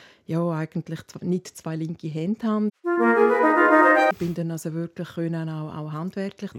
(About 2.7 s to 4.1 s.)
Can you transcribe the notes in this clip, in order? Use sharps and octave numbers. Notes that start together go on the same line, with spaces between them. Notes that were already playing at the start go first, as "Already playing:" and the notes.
F4
A#3
G#4
B4
D#4
F4
D#4
C5
G5